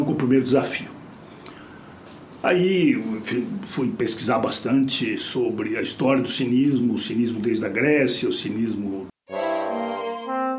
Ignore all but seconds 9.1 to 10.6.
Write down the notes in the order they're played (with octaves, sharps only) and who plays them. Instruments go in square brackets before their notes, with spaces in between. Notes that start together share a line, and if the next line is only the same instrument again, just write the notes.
[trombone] G2 [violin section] E4 C5 C#5
[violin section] A#3 C6
[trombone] C4